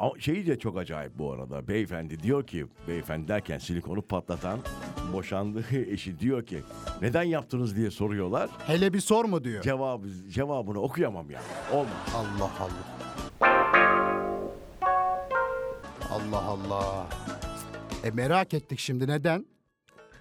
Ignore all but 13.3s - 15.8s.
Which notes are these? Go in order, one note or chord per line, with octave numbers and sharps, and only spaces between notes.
D#2 C3 F4 G5 A5
G1 F4 G4 C#5 D#5
F#4 C#5
A#4 C5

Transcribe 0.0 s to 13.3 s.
şeyi de çok acayip bu arada. Beyefendi diyor ki, beyefendi derken silikonu patlatan boşandığı eşi diyor ki neden yaptınız diye soruyorlar. Hele bir sor mu diyor. Cevabı, cevabını okuyamam yani. Olmaz. Allah Allah.